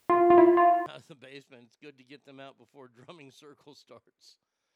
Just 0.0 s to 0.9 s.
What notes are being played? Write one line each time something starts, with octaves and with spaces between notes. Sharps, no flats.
F4
F4
E4
F4